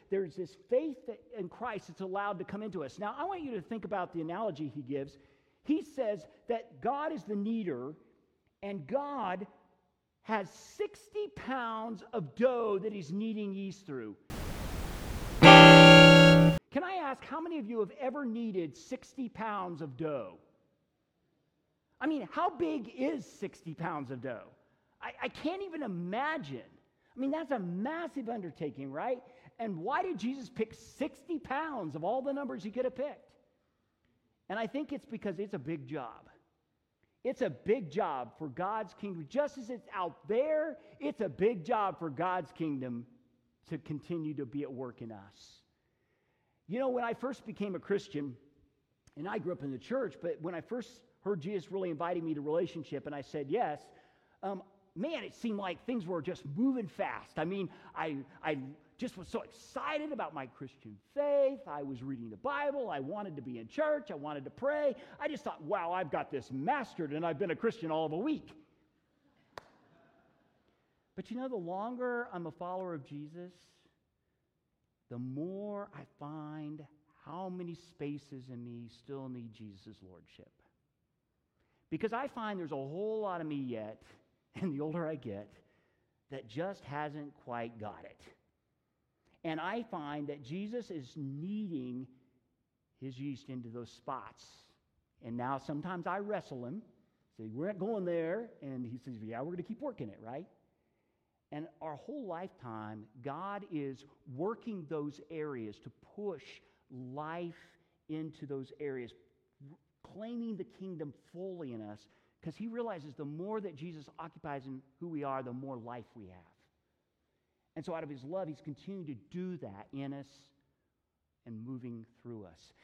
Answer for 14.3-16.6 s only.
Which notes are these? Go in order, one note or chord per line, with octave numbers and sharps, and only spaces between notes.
E3 D4 G4 C#5 F6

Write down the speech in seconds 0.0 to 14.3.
there's this faith that, in Christ that's allowed to come into us. Now, I want you to think about the analogy he gives. He says that God is the kneader, and God has 60 pounds of dough that he's kneading yeast through.